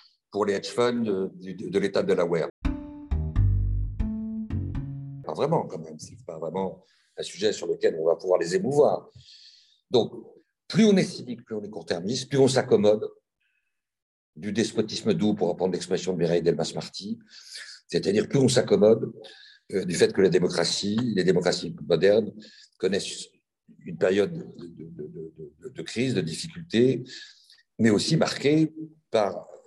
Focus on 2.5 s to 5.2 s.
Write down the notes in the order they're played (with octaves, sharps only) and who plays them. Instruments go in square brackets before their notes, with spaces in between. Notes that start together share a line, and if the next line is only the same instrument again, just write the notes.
[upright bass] D4
D#2
G1
A3
F#1
C#3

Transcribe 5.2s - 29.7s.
Pas vraiment, quand même. C'est pas vraiment un sujet sur lequel on va pouvoir les émouvoir. Donc, plus on est cynique, plus on est court-termiste, plus on s'accommode du despotisme doux, pour reprendre l'expression de Mireille Delmas-Marty, c'est-à-dire plus on s'accommode euh, du fait que la démocratie, les démocraties modernes connaissent une période de, crise, de difficulté, mais aussi marquée par